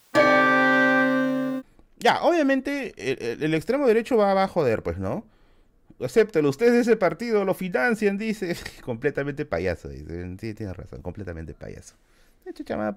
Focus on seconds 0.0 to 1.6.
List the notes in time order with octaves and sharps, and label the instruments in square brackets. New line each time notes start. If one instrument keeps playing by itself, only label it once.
[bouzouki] D3 D4 [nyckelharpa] C4 [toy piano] D#4 D5 G5 [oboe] G4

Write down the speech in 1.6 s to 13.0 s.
ya, obviamente el, extremo derecho va a joder, pues, ¿no? Acéptelo, ustedes de ese partido lo financian, dice. completamente payaso, dice. Sí, tienes razón, completamente payaso. De hecho, llamada